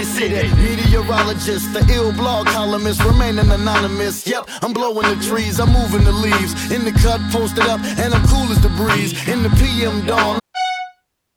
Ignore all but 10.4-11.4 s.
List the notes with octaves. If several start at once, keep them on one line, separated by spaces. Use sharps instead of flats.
F#5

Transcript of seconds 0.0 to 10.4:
city meteorologist, the ill blog columnist, remaining anonymous. Yep, I'm blowing the trees, I'm moving the leaves. In the cut, posted up, and I'm cool as the breeze. In the PM dawn,